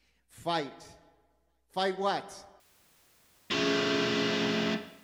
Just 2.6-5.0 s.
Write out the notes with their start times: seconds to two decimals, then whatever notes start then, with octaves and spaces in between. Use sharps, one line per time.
3.51 F3 A3 C#4 G#4